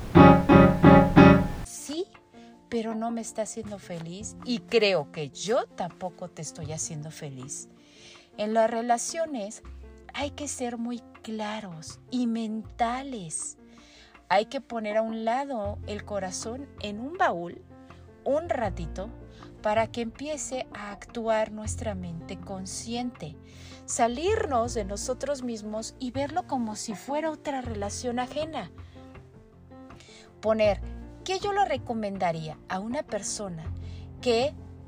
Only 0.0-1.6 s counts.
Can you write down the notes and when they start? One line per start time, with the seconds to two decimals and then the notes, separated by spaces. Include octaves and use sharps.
0.15 F2 C#3 G3 C#4
0.49 F2 C#3 G3 C#4
0.83 F2 C#3 G3 C#4
1.16 F2 C#3 G3 C#4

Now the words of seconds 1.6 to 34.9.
Sí, pero no me está haciendo feliz y creo que yo tampoco te estoy haciendo feliz. En las relaciones hay que ser muy claros y mentales. Hay que poner a un lado el corazón en un baúl un ratito para que empiece a actuar nuestra mente consciente, salirnos de nosotros mismos y verlo como si fuera otra relación ajena. Poner ¿Qué yo le recomendaría a una persona que